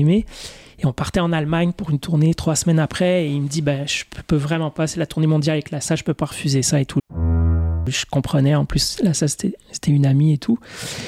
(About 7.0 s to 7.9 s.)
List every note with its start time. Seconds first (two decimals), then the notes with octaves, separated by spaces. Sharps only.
7.11 E2